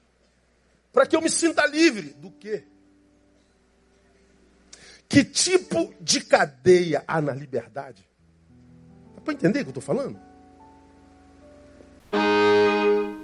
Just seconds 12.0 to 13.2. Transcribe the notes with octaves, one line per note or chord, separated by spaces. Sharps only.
G#3 D#4 G#4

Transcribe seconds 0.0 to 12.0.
para que eu me sinta livre do quê? Que tipo de cadeia há na liberdade? Dá para entender o que eu estou falando?